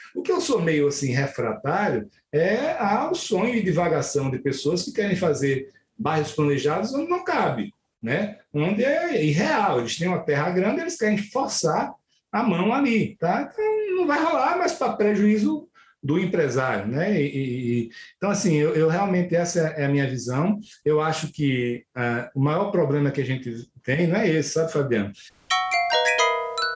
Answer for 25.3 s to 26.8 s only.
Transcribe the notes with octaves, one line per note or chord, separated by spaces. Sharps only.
F#5 C#6 E6 A#6 D7 G7
F5 C7 D7
B4 D#5 A#5 G6
G#6 A#6 B6 D7 D#7
A#4 E5 B5 D#6 C7
E6 F#6